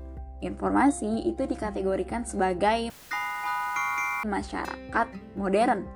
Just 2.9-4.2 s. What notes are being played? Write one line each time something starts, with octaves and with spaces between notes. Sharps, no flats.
G#5 B5 D#6 F#6 A#6 C7
G#5 B5 D#6 F#6
C#6 F6 C7 D7
C7 D7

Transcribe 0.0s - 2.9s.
informasi itu dikategorikan sebagai